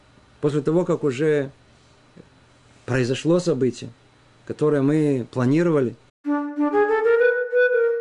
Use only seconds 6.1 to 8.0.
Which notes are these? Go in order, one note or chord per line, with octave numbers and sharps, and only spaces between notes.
D4
D4
G#4
A4
A#4
B4
B4
A#4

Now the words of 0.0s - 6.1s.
после того, как уже произошло событие, которое мы планировали,